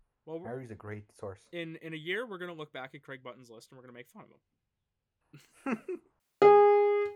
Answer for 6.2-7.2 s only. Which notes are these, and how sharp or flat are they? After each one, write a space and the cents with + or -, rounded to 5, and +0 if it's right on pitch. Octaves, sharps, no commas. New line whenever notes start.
G#4 -20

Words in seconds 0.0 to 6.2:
Well, we're- Harry's a great source. in in a year, we're gonna look back at Craig Button's list and we're gonna make fun of him.